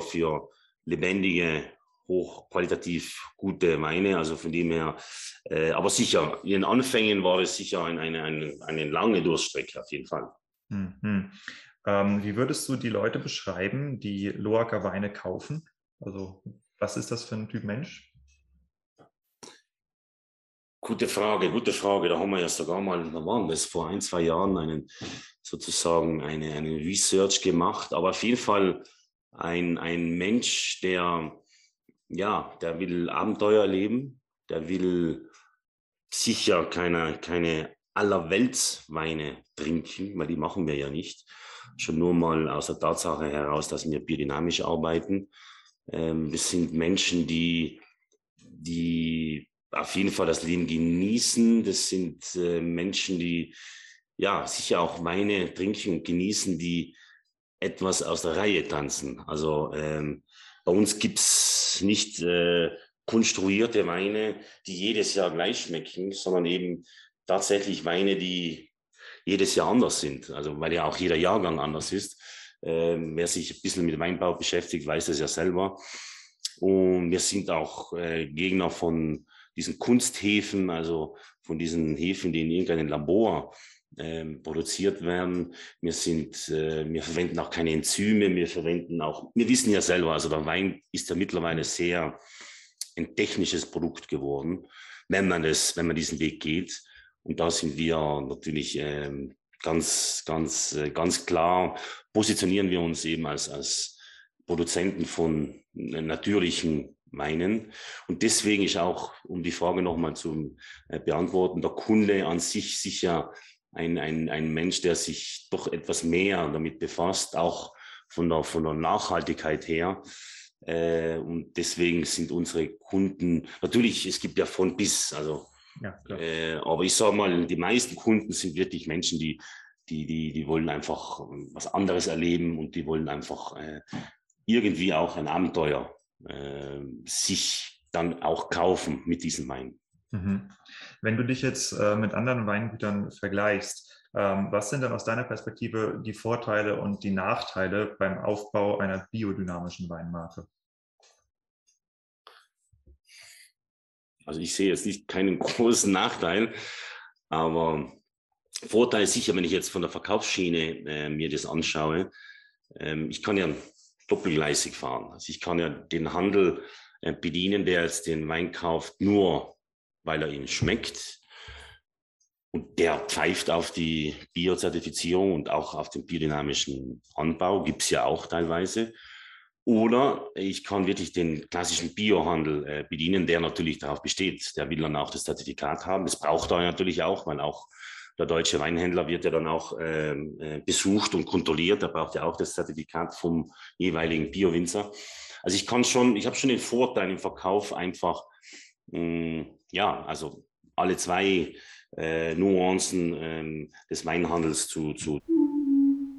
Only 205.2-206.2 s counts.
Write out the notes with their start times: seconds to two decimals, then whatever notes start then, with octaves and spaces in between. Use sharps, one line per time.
205.29 E4
205.37 D4
205.61 C#4